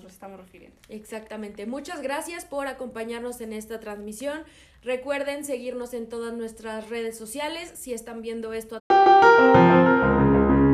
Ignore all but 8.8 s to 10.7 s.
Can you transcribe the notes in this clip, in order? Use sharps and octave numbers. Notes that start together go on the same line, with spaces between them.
G4
G4
A#4
C4
F3
C4
A#4
C#2
C#3
C#2
C#3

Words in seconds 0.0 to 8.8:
estamos refiriendo. Exactamente. Muchas gracias por acompañarnos en esta transmisión. Recuerden seguirnos en todas nuestras redes sociales. Si están viendo esto a